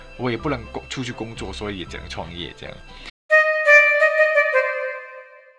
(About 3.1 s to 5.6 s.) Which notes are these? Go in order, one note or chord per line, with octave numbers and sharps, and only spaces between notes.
D#5
D5
D#5
D#5
D5
C5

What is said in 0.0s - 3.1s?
我也不能工出去工作，所以也只能创业这样。